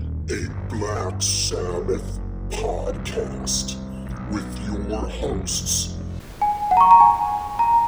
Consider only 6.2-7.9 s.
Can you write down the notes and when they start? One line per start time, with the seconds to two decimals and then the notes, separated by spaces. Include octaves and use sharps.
6.42 G#5
6.71 F#5
6.77 A#5
6.81 C#6
6.91 A#5
7.00 G#5
7.59 A#5